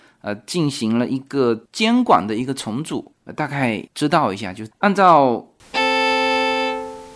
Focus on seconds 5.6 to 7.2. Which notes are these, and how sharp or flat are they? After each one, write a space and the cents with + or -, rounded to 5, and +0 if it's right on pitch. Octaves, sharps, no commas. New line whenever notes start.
C4 +0 A4 +0